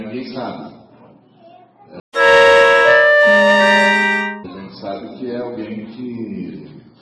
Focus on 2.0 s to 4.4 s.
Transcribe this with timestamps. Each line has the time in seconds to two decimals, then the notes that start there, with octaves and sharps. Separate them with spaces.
2.17 E4 A#4 C#5 A#5
2.84 D5
3.24 G#3 A#5
3.60 G4